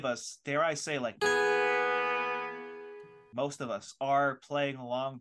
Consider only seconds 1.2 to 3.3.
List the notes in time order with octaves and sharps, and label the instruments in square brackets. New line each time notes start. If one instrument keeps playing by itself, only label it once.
[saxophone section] E3 A#3 B3 [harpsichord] G#4 G#5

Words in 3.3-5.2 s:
most of us, are playing along